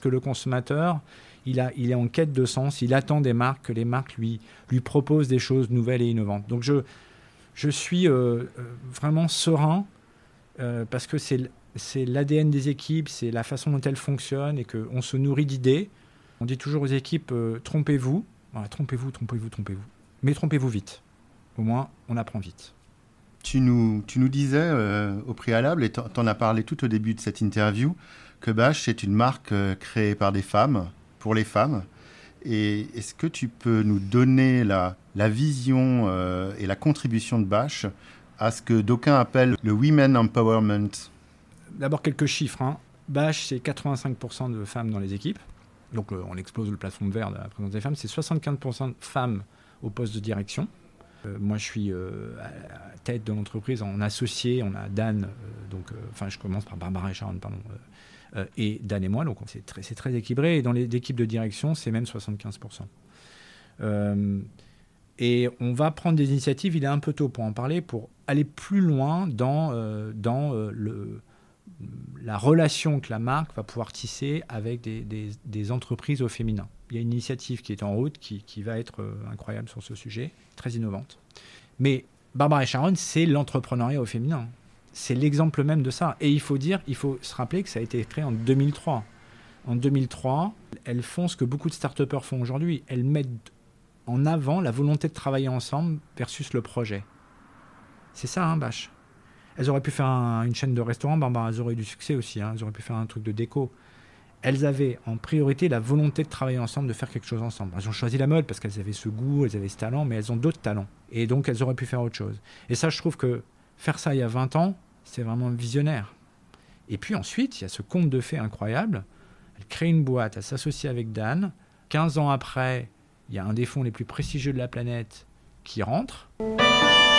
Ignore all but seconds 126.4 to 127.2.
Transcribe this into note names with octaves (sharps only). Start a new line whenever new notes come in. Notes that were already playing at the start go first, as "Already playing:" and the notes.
Already playing: A3
B3 D5
D4